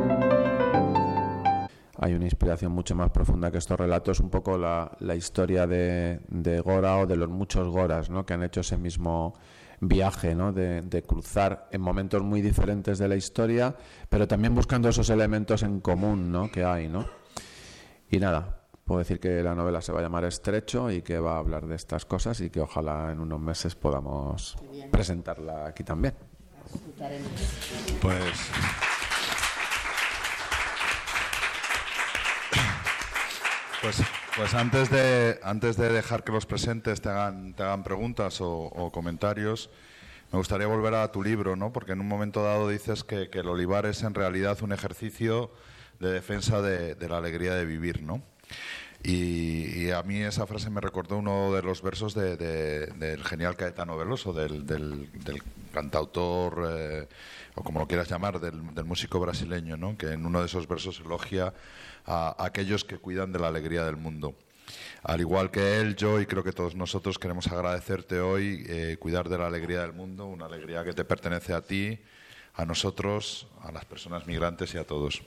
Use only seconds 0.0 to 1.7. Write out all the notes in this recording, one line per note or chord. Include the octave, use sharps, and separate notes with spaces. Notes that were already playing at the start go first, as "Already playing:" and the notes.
Already playing: C2 B2 G3 C4 C5
E5
C5
D5
C5
B4
G2 D3 F#3 C4 G5
A5
A5
G5